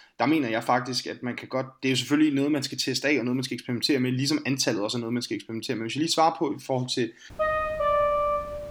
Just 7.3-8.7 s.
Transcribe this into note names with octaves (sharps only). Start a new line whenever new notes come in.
D#5
D5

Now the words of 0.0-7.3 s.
der mener jeg faktisk, at man kan godt, det er jo selvfølgelig noget, man skal teste af, og noget, man skal eksperimentere med, ligesom antallet også er noget, man skal eksperimentere med. Hvis jeg lige svarer på i forhold til,